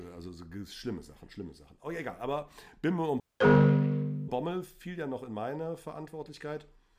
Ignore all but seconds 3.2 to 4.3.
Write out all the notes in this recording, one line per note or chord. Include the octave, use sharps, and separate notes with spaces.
D3 G3 B3 G#4 A#4 C5